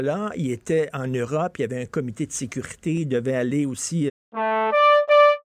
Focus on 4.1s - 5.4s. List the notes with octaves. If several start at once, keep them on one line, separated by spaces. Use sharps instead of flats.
A3
D5
D5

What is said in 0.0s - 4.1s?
là. Il était en Europe. Il y avait un comité de sécurité. Il devait aller aussi